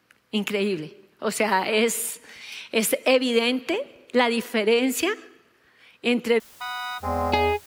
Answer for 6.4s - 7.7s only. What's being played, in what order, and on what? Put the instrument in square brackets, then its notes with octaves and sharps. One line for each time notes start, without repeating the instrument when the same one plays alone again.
[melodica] F#5 B5 D#6
[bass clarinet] E2 [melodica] G#3 C4
[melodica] D#4 [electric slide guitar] G#4